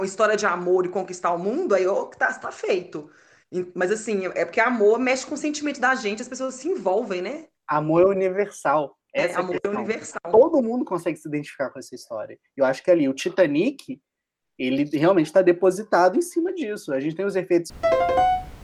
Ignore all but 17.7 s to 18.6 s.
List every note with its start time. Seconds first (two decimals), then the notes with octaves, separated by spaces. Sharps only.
17.83 E5
17.92 C5
18.00 F5
18.09 C5
18.17 F#5